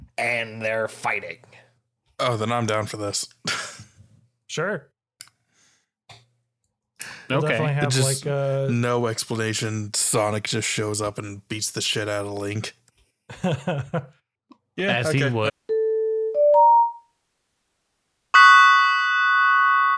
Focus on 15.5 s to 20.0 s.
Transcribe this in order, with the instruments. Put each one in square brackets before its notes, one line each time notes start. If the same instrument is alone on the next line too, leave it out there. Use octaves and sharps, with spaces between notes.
[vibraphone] A4
D5
A#5
[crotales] C#6 D#6 F#6 B6